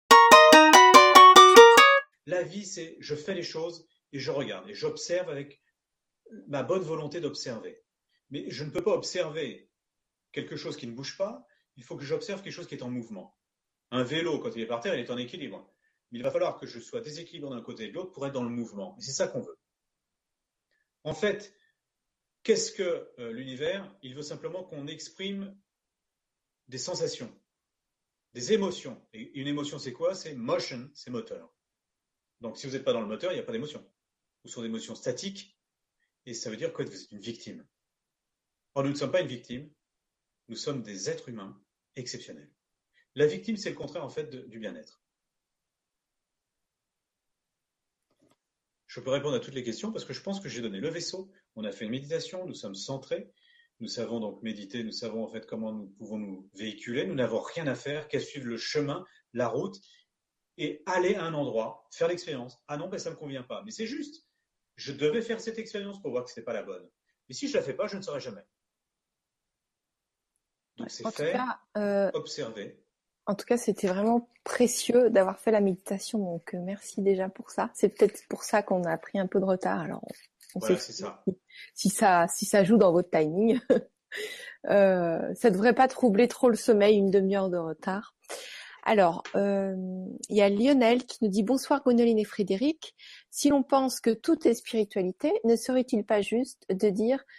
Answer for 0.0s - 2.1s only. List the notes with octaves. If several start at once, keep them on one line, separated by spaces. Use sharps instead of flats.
A#4 C#6
D#5 C6
D#4 A#5
F#4 B5
D5 C6
F#4 C#6
F#4 D6
A#4 D6
C#5 D#6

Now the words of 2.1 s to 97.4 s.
La vie, c'est je fais les choses et je regarde et j'observe avec ma bonne volonté d'observer. Mais je ne peux pas observer quelque chose qui ne bouge pas. Il faut que j'observe quelque chose qui est en mouvement. Un vélo, quand il est par terre, il est en équilibre. Il va falloir que je sois déséquilibré d'un côté et de l'autre pour être dans le mouvement. Et c'est ça qu'on veut. En fait, qu'est-ce que euh, l'univers? Il veut simplement qu'on exprime des sensations, des émotions. Et une émotion, c'est quoi? C'est motion, c'est moteur. Donc si vous n'êtes pas dans le moteur, il n'y a pas d'émotion. Vous sont des émotions statiques, et ça veut dire que vous êtes une victime. Or, nous ne sommes pas une victime, nous sommes des êtres humains exceptionnels. La victime, c'est le contraire en fait du bien-être. Je peux répondre à toutes les questions parce que je pense que j'ai donné le vaisseau. On a fait une méditation, nous sommes centrés, nous savons donc méditer, nous savons en fait comment nous pouvons nous véhiculer. Nous n'avons rien à faire qu'à suivre le chemin, la route et aller à un endroit, faire l'expérience. Ah non, ben ça me convient pas. Mais c'est juste. Je devais faire cette expérience pour voir que c'était pas la bonne. Mais si je la fais pas, je ne saurais jamais. Donc c'est fait, euh, observer. En tout cas, c'était vraiment précieux d'avoir fait la méditation. Donc euh, merci déjà pour ça. C'est peut-être pour ça qu'on a pris un peu de retard. Alors on voilà, sait ça. Si, ça si ça joue dans votre timing, euh, ça devrait pas troubler trop le sommeil une demi-heure de retard. Alors, euh, il y a Lionel qui nous dit bonsoir Gonoline et Frédéric. Si l'on pense que tout est spiritualité, ne serait-il pas juste de dire